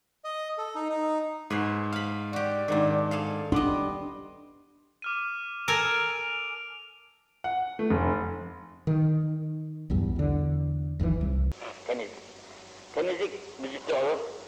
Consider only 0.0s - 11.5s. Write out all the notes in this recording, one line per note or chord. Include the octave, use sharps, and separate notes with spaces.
D#5
A4
D#4
D#4
G#2 G#4 B4 C#5 C7
F5 B5
F#4 G4 D5
G#2 D#3 C4 D4 D6
G#4 A4 F5
G3 B3 D4 D#5 C6 D6
D6 F6 D#7
A4 A#4 G#5 D7 F7
F#5
A3
F1
D#3
B1 E2 G2
E2 D3
F#1 D#2 C#3 E3
C2